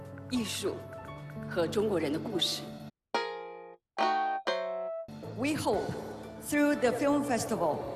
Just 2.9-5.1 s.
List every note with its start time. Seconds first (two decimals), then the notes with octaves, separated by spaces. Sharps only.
3.14 F3 G#4 A#4
3.98 A3 D#4 F#4 G5
4.47 F#3 C5 E5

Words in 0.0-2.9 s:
艺术和中国人的故事。